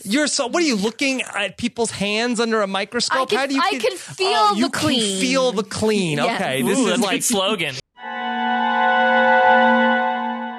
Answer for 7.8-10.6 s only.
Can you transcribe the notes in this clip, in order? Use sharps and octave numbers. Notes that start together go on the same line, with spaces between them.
A#3 C5 F#5 G#5 A5 B5